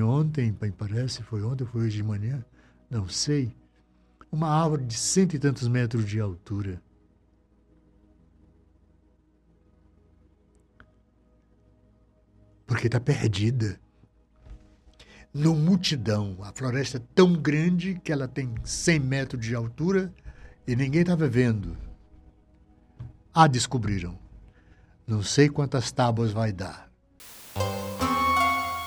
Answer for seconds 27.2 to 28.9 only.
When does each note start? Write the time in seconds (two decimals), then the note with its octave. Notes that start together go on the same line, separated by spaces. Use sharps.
27.56 G2 C5
28.00 E2 C4 C#6 E6
28.36 F5 F#5